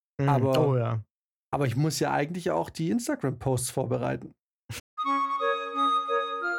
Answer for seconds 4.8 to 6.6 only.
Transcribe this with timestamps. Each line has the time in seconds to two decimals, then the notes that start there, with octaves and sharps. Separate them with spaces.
4.97 D#6
5.05 C#4 C#6
5.29 C#6
5.39 A#4 C#5 D#6
5.73 C#4 D#6
6.07 A#4 C#5 D#6
6.40 F4 F6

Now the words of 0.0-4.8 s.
Mhm. Aber- oh ja. Aber ich muss ja eigentlich auch die Instagram-Posts vorbereiten.